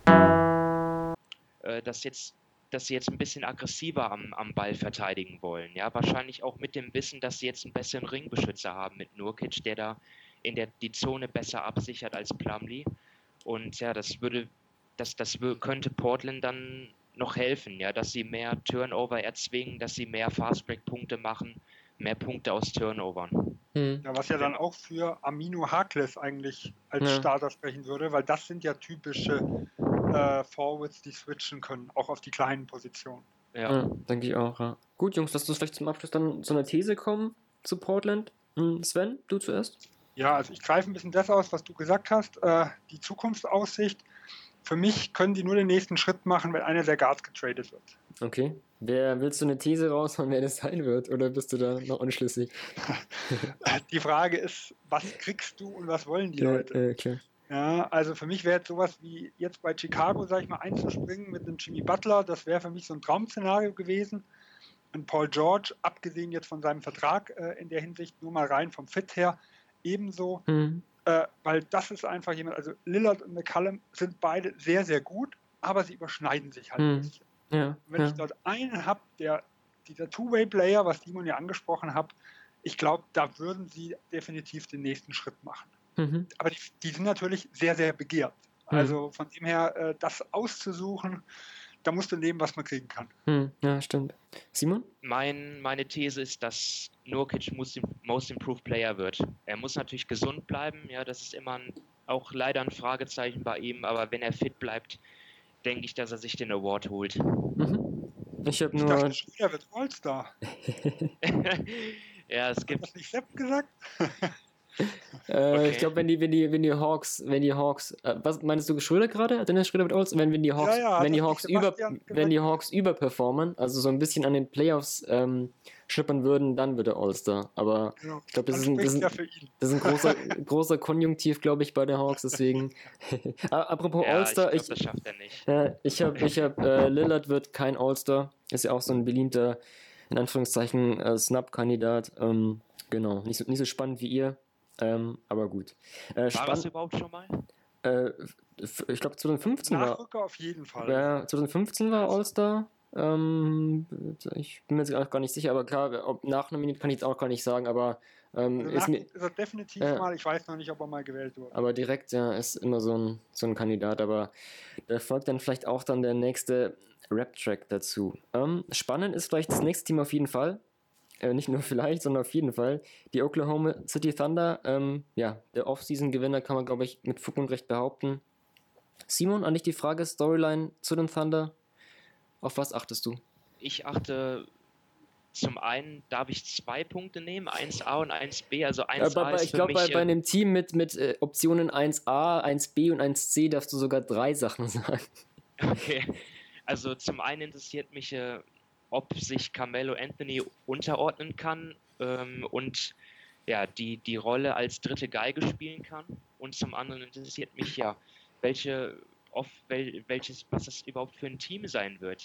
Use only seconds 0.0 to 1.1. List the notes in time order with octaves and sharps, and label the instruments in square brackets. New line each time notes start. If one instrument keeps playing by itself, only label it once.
[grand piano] F#2 [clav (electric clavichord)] E3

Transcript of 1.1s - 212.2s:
äh, dass jetzt dass sie jetzt ein bisschen aggressiver am, am Ball verteidigen wollen. Ja, wahrscheinlich auch mit dem Wissen, dass sie jetzt einen besseren Ringbeschützer haben mit Nurkic, der da in der die Zone besser absichert als Plumlee. Und ja, das würde, das, das könnte Portland dann noch helfen, ja, dass sie mehr Turnover erzwingen, dass sie mehr Fastbreak-Punkte machen, mehr Punkte aus Turnovern. Hm. Ja, was ja dann auch für Amino Harkless eigentlich als ja. Starter sprechen würde, weil das sind ja typische äh, Forwards, die switchen können, auch auf die kleinen Positionen. Ja, ja denke ich auch. Ja. Gut, Jungs, lass uns vielleicht zum Abschluss dann zu einer These kommen zu Portland. Hm, Sven, du zuerst? Ja, also ich greife ein bisschen das aus, was du gesagt hast. Äh, die Zukunftsaussicht. Für mich können die nur den nächsten Schritt machen, wenn einer der Guards getradet wird. Okay. Wer willst du eine These raushauen, wer das sein wird? Oder bist du da noch unschlüssig? die Frage ist, was kriegst du und was wollen die ja, Leute? Äh, klar. Ja, also für mich wäre jetzt sowas wie jetzt bei Chicago, sag ich mal, einzuspringen mit einem Jimmy Butler, das wäre für mich so ein Traum-Szenario gewesen. Und Paul George, abgesehen jetzt von seinem Vertrag äh, in der Hinsicht, nur mal rein vom Fit her, ebenso. Mhm. Äh, weil das ist einfach jemand, also Lillard und McCallum sind beide sehr, sehr gut, aber sie überschneiden sich halt mhm. ein bisschen. Ja, wenn ja. ich dort einen habe, der dieser Two-Way-Player, was Simon ja angesprochen hat, ich glaube, da würden sie definitiv den nächsten Schritt machen. Mhm. Aber die, die, sind natürlich sehr, sehr begehrt. Mhm. Also von dem her, äh, das auszusuchen, da musst du nehmen, was man kriegen kann. Mhm. Ja, stimmt. Simon? Mein, meine These ist, dass Nurkic Most, Most Improved Player wird. Er muss natürlich gesund bleiben, ja, das ist immer ein, auch leider ein Fragezeichen bei ihm, aber wenn er fit bleibt, denke ich, dass er sich den Award holt. Mhm. Ich habe nur. Ich dachte, er wird All-Star. ja, es gibt. Hast du nicht Sepp gesagt? Äh, okay. Ich glaube, wenn die, wenn die, wenn die Hawks, wenn die Hawks, äh, was meinst du Schröder gerade? Dennis Schröder mit Olds? Wenn, wenn die Hawks, ja, ja, wenn die Hawks über, wenn die Hawks überperformen, also so ein bisschen an den Playoffs ähm, schippern würden, dann wird er All-Star. Aber genau. ich glaube, das, ist ein, das, das ist ein großer, großer Konjunktiv, glaube ich, bei den Hawks. Deswegen. Apropos ja, All-Star, ich, glaub, ich, das schafft er nicht. Äh, ich habe, ich habe, äh, Lillard wird kein All-Star. Ist ja auch so ein beliebter, in Anführungszeichen, äh, Snap-Kandidat. Ähm, genau, nicht so, nicht so spannend wie ihr. Ähm, aber gut. Äh, war das überhaupt schon mal? Äh, ich glaube 2015 Nachrücker war. auf jeden Fall. Ja, 2015 war All-Star. Ähm, ich bin mir jetzt auch gar nicht sicher, aber klar, ob nach Minute kann ich es auch gar nicht sagen, aber ähm, also ist, mir, ist er definitiv äh, mal, ich weiß noch nicht, ob er mal gewählt wurde. Aber direkt, ja, ist immer so ein, so ein Kandidat, aber da folgt dann vielleicht auch dann der nächste Rap-Track dazu. Ähm, spannend ist vielleicht das nächste Team auf jeden Fall äh, nicht nur vielleicht, sondern auf jeden Fall, die Oklahoma City Thunder, ähm, ja, der Off-Season-Gewinner kann man, glaube ich, mit Fug und Recht behaupten. Simon, an dich die Frage, Storyline zu den Thunder. Auf was achtest du? Ich achte zum einen darf ich zwei Punkte nehmen, 1a und 1b, also 1a ja, bei, ist Ich glaube, bei, bei einem Team mit, mit äh, Optionen 1a, 1b und 1c darfst du sogar drei Sachen sagen. Okay, also zum einen interessiert mich äh, ob sich Carmelo Anthony unterordnen kann ähm, und ja, die, die Rolle als dritte Geige spielen kann. Und zum anderen interessiert mich ja, welche, auf, wel, welches, was das überhaupt für ein Team sein wird.